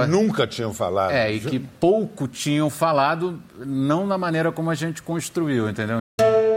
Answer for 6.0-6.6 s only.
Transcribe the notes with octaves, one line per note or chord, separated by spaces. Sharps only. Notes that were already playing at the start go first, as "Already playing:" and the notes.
A3